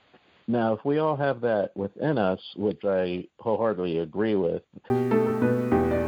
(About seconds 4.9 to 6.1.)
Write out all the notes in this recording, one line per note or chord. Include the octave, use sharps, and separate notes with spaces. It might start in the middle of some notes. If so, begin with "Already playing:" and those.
Already playing: B2 G4
A3 A4
A4
B2 B4
E2 G4
D5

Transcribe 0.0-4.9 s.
Now, if we all have that within us, which I wholeheartedly agree with,